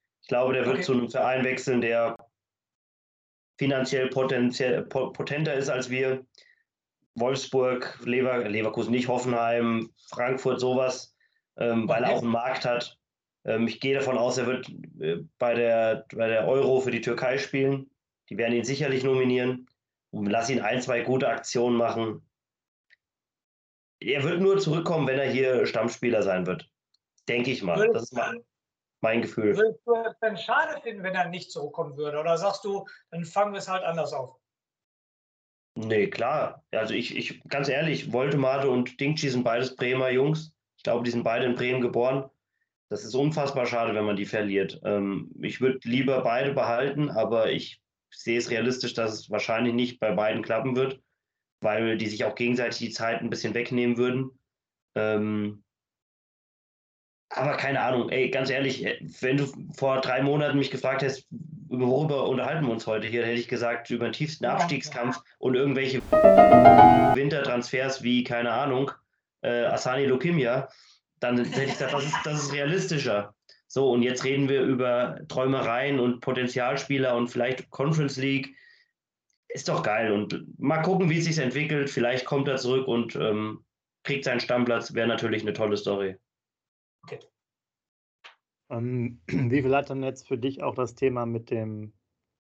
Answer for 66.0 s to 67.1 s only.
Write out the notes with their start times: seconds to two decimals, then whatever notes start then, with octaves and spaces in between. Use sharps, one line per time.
66.13 D#5
66.24 G3 D5 E5
66.37 D#5 F5
66.51 B2 D#5 F5
66.65 F5 G5
66.78 B2 F#5 G#5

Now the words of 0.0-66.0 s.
Ich glaube, der wird okay. zu einem Verein wechseln, der finanziell potenziell, potenter ist als wir. Wolfsburg, Lever, Leverkusen nicht, Hoffenheim, Frankfurt, sowas, ähm, weil er auch einen Markt hat. Ähm, ich gehe davon aus, er wird äh, bei, der, bei der Euro für die Türkei spielen. Die werden ihn sicherlich nominieren. Und lass ihn ein, zwei gute Aktionen machen. Er wird nur zurückkommen, wenn er hier Stammspieler sein wird. Denke ich mal. Das ist mein, mein Gefühl. Würdest du es denn schade finden, wenn er nicht zurückkommen würde? Oder sagst du, dann fangen wir es halt anders auf? Nee, klar. Also ich, ich ganz ehrlich, Woltemade und Dingchi sind beides Bremer Jungs. Ich glaube, die sind beide in Bremen geboren. Das ist unfassbar schade, wenn man die verliert. Ähm, ich würde lieber beide behalten, aber ich sehe es realistisch, dass es wahrscheinlich nicht bei beiden klappen wird, weil die sich auch gegenseitig die Zeit ein bisschen wegnehmen würden. Ähm, aber keine Ahnung, ey, ganz ehrlich, äh, wenn du vor drei Monaten mich gefragt hättest, worüber unterhalten wir uns heute hier, hätte ich gesagt, über den tiefsten Abstiegskampf und irgendwelche